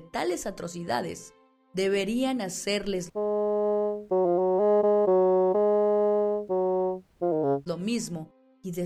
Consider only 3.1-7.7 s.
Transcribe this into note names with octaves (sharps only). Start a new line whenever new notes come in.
G#3
F#3
F3
F#3
G#3
G#3
F#3
G#3
F#3
F3
D#3
C#3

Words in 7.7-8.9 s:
lo mismo y, de